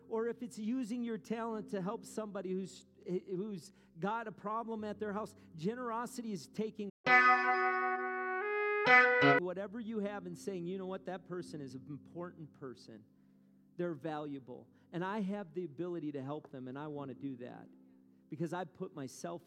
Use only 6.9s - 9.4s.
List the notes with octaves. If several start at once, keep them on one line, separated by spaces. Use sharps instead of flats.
B3 F#4
F#4
F#4
G#4
B3 B4
C#3